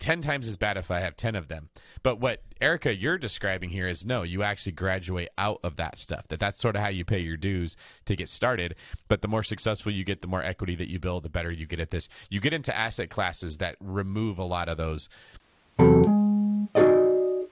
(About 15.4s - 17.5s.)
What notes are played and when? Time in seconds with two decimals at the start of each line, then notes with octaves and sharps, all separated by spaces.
15.79 E2 C3 F#3 A4 B5
16.07 G#3
16.75 D#4 F#4 G#4 D5 D#5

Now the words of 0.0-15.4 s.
10 times as bad if I have 10 of them. But what Erica you're describing here is no, you actually graduate out of that stuff. That that's sort of how you pay your dues to get started. But the more successful you get, the more equity that you build, the better you get at this. You get into asset classes that remove a lot of those